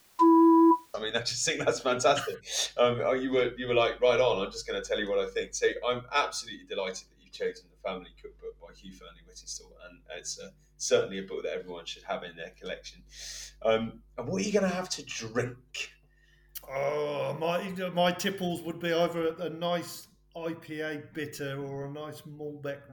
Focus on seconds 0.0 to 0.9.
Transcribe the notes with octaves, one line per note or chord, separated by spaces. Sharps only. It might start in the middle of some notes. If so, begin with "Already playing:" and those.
E4